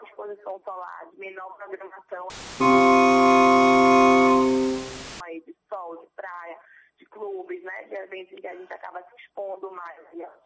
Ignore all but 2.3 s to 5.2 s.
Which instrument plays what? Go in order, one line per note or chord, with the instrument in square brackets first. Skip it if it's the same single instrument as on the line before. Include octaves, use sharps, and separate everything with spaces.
[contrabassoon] C3 [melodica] F4 C#6 D#6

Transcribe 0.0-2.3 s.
exposição solar, de menor programação